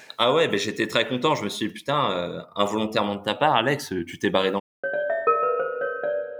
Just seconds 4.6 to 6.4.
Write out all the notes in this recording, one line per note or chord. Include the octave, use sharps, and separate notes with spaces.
C#5
D5
E5
A#4
B4
C5
C#5
D5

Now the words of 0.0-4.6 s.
Ah ouais, ben j'étais très content. Je me suis dit, putain, euh, involontairement de ta part, Alex, tu t'es barré dans